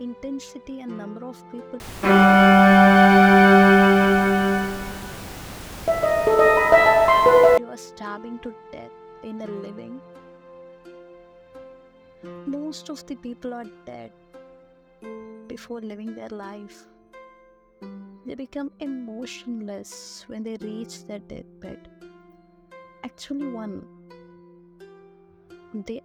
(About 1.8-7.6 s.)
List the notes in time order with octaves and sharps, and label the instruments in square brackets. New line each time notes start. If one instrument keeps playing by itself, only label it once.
[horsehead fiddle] G3 F#5
[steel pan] E5
D#5
A4
D#5
B5
E5
A5
C6
B4
E5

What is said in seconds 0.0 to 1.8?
intensity and number of people